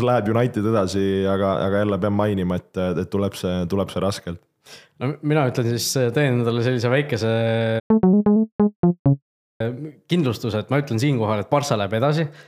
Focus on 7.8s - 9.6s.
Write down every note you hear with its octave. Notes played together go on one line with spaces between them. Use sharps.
A3
F#3
G#3
G#3
A3
G#3
F3
C#3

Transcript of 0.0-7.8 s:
läheb United edasi, aga, aga jälle pean mainima, et, et tuleb see, tuleb see raskelt no mina ütlen siis, teen endale sellise väikese